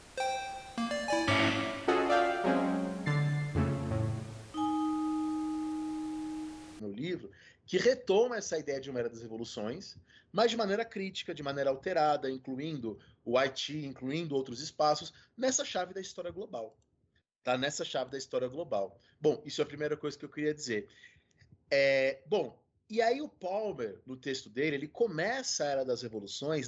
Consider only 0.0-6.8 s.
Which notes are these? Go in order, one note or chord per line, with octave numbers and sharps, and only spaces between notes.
C5 G5
A#3
D5
E4 D5 G#5
G#2 C#4 E4 D6
C#4 F4 F#4 G#4 A4 D#5
D5 E5 F5 G5
F#3 G#3 C4 C#4
D3 A6 C7
F2 C#3 A3
A2
D#4 G#5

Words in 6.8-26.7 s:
meu livro, que retoma essa ideia de uma era das revoluções, mas de maneira crítica, de maneira alterada, incluindo o Haiti, incluindo outros espaços, nessa chave da história global. Tá? Nessa chave da história global. Bom, isso é a primeira coisa que eu queria dizer. É, bom, e aí o Palmer, no texto dele, ele começa a era das revoluções